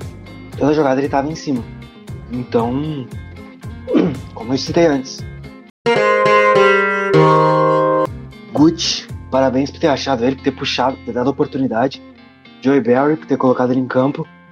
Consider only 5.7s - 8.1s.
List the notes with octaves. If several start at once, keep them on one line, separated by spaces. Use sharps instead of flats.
A#3
G#3 C5
G#3
G3
D#3 C5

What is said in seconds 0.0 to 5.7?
Toda a jogada ele tava em cima. Então, como eu citei antes,